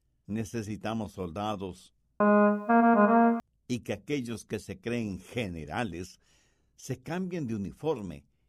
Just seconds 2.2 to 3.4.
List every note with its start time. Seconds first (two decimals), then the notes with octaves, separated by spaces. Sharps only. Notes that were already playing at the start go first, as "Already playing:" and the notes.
Already playing: G#3
2.69 A#3
2.82 A#3
2.95 G#3
3.07 A#3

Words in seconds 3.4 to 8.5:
y que aquellos que se creen generales se cambien de uniforme